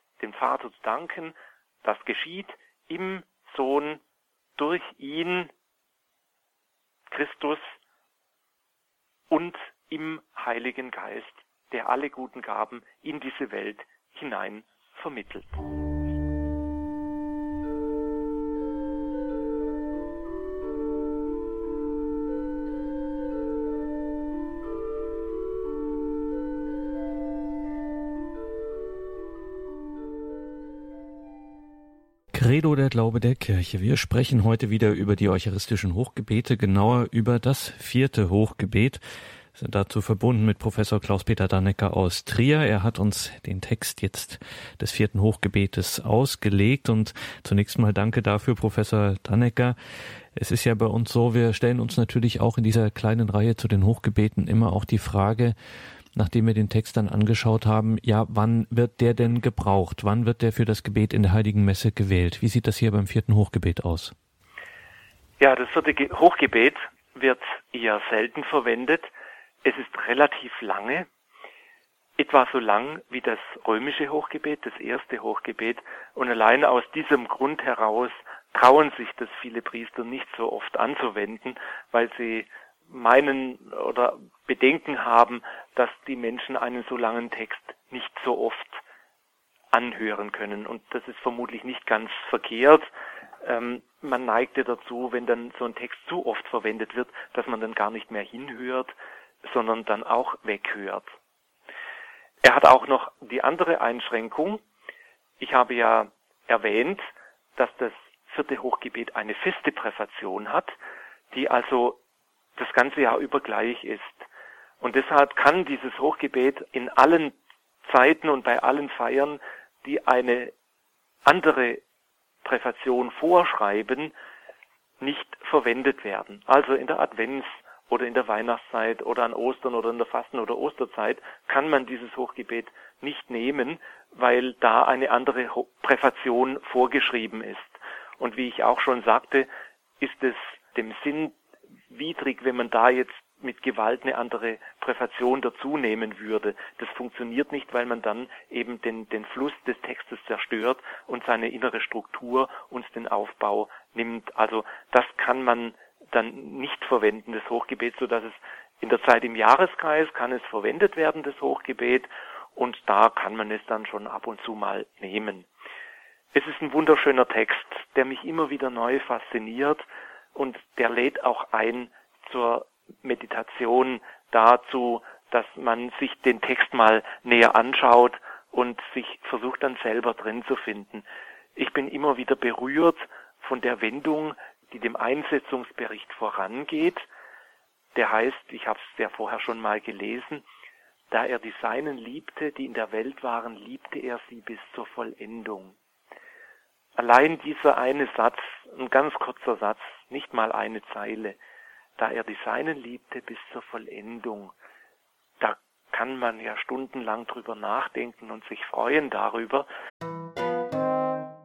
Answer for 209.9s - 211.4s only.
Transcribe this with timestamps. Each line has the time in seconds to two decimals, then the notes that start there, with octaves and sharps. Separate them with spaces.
210.01 E3
210.37 F3 B3 F5
210.72 D#3 C4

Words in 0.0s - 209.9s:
dem Vater zu danken. Das geschieht im Sohn, durch ihn, Christus und im Heiligen Geist, der alle guten Gaben in diese Welt hinein vermittelt. Credo der Glaube der Kirche. Wir sprechen heute wieder über die eucharistischen Hochgebete, genauer über das vierte Hochgebet sind dazu verbunden mit Professor Klaus-Peter Dannecker aus Trier. Er hat uns den Text jetzt des vierten Hochgebetes ausgelegt und zunächst mal danke dafür, Professor Dannecker. Es ist ja bei uns so, wir stellen uns natürlich auch in dieser kleinen Reihe zu den Hochgebeten immer auch die Frage, nachdem wir den Text dann angeschaut haben, ja, wann wird der denn gebraucht? Wann wird der für das Gebet in der Heiligen Messe gewählt? Wie sieht das hier beim vierten Hochgebet aus? Ja, das vierte Hochgebet wird eher selten verwendet. Es ist relativ lange, etwa so lang wie das römische Hochgebet, das erste Hochgebet. Und allein aus diesem Grund heraus trauen sich das viele Priester nicht so oft anzuwenden, weil sie meinen oder Bedenken haben, dass die Menschen einen so langen Text nicht so oft anhören können. Und das ist vermutlich nicht ganz verkehrt. Ähm, man neigte dazu, wenn dann so ein Text zu oft verwendet wird, dass man dann gar nicht mehr hinhört, sondern dann auch weghört. Er hat auch noch die andere Einschränkung. Ich habe ja erwähnt, dass das vierte Hochgebet eine feste Präfation hat, die also das ganze Jahr über gleich ist. Und deshalb kann dieses Hochgebet in allen Zeiten und bei allen Feiern, die eine andere Präfation vorschreiben, nicht verwendet werden. Also in der Advents- oder in der Weihnachtszeit oder an Ostern oder in der Fasten- oder Osterzeit kann man dieses Hochgebet nicht nehmen, weil da eine andere Präfation vorgeschrieben ist. Und wie ich auch schon sagte, ist es dem Sinn widrig, wenn man da jetzt mit Gewalt eine andere Präfation dazu nehmen würde. Das funktioniert nicht, weil man dann eben den, den Fluss des Textes zerstört und seine innere Struktur und den Aufbau nimmt. Also das kann man dann nicht verwenden, das Hochgebet, so dass es in der Zeit im Jahreskreis kann es verwendet werden, das Hochgebet, und da kann man es dann schon ab und zu mal nehmen. Es ist ein wunderschöner Text, der mich immer wieder neu fasziniert und der lädt auch ein zur Meditation dazu, dass man sich den Text mal näher anschaut und sich versucht dann selber drin zu finden. Ich bin immer wieder berührt von der Wendung, die dem Einsetzungsbericht vorangeht. Der heißt, ich habe es ja vorher schon mal gelesen, da er die Seinen liebte, die in der Welt waren, liebte er sie bis zur Vollendung. Allein dieser eine Satz, ein ganz kurzer Satz, nicht mal eine Zeile, da er die Seinen liebte bis zur Vollendung, da kann man ja stundenlang drüber nachdenken und sich freuen darüber,